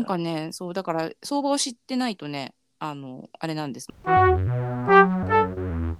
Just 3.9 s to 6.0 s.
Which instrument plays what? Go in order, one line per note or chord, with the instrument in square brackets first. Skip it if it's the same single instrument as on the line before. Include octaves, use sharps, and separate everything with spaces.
[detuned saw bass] E3 [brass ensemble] F#4
[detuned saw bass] G2
E2
F#2
B2
[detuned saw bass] F#3 [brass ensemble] G4
[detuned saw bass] F#2
[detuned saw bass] G2 [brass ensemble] A4
[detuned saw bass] F#2
F#2
E2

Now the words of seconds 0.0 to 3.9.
なんかね、そう、だから相場を知ってないとね、あの、あれなんです。